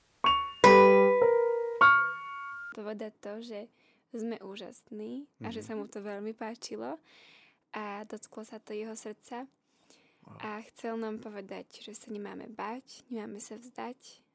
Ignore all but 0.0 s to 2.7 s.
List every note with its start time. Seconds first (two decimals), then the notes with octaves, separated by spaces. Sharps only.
0.24 C#6 F7
0.64 G3 B4
1.22 A#4
1.81 C#6 F6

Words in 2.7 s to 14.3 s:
povedať to, že sme úžasní a že sa mu to veľmi páčilo a dotklo sa to jeho srdca. A chcel nám povedať, že sa nemáme báť, nemáme sa vzdať.